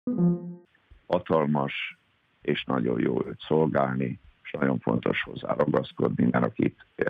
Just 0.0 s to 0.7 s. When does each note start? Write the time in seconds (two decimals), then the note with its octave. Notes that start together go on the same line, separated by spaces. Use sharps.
0.07 B3
0.13 G#3
0.18 F3